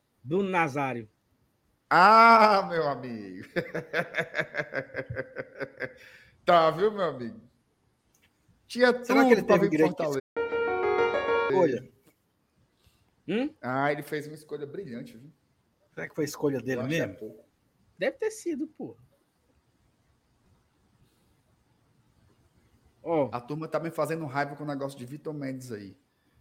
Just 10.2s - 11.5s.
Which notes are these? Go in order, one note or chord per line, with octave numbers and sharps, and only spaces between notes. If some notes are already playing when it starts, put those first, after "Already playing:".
A#4
A#4
F#4
G#4
A#4
C#5
A#4